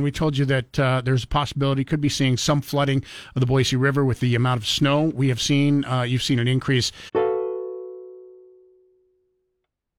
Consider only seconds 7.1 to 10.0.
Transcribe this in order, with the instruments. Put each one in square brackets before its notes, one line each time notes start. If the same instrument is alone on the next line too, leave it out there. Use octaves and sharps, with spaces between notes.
[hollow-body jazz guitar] F#4 A4 B4 F5